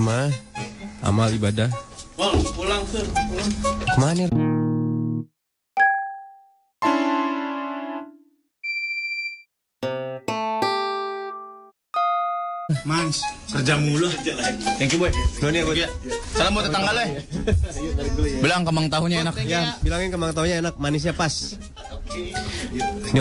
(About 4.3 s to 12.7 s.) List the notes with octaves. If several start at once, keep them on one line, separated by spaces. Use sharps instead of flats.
A#2 D#3
G5 G#6
C#4 D4 E4 E5 A5 C6
D7
C3
A3
G4
F5 D#6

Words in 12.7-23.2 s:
lah? Mans, kerja mulu. Thank you boy. Lo nih gue. Salam buat tetangga lo. ya. Bilang kemang tahunya enak. Ya, bilangin kemang taunya enak, manisnya pas. Ini